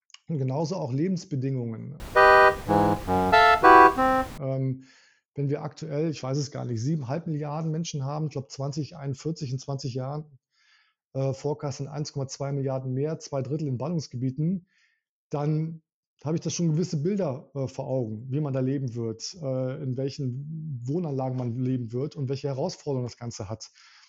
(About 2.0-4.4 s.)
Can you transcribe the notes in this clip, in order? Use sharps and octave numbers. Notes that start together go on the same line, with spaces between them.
G4 B4 D#5
G#2 E3
F#2
A4 E5 F5 A5 E6
E4 F#4 G4 B4
C4